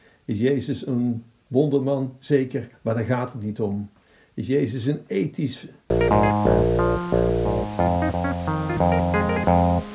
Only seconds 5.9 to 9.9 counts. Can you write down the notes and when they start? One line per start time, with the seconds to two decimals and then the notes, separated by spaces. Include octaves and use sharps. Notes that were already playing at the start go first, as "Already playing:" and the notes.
Already playing: A#1
6.01 A#4
6.11 G#2
6.23 G#4
6.45 A#1
6.79 F3
7.12 A#1
7.45 G#2
7.79 F2 F4
8.02 D#4
8.14 F2
8.24 C#4
8.48 D#3
8.70 F4
8.80 F2
8.92 A#4
9.14 G#3 G#4
9.29 A#4
9.36 G#4
9.47 F2